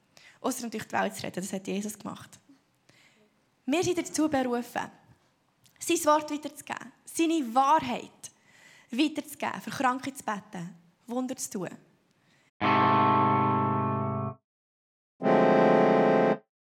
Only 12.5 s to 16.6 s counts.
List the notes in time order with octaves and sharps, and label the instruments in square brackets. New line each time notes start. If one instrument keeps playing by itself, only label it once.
[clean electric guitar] G#2 C3 A3
[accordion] D3 F3 F#3 G#3 A3 C4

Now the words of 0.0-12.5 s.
Außer natürlich die Welt zu retten, das hat Jesus gemacht. Wir sind dazu berufen, sein Wort weiterzugeben, seine Wahrheit weiterzugeben, für Kranke zu beten, Wunder zu tun.